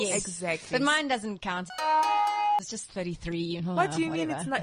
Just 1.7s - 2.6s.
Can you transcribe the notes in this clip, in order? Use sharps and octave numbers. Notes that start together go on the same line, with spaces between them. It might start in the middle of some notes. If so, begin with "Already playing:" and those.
Already playing: F#5
D#4
G#4
G#4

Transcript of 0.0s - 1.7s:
Yes. Exactly. But mine doesn't count.